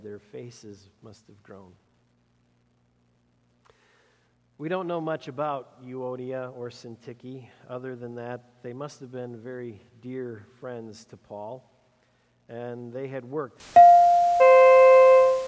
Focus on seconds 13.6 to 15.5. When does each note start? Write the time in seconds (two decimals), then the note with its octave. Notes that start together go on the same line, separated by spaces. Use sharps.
13.76 F5
14.40 C5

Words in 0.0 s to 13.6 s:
their faces must have grown. We don't know much about Euodia or Syntyche, other than that they must have been very dear friends to Paul, and they had worked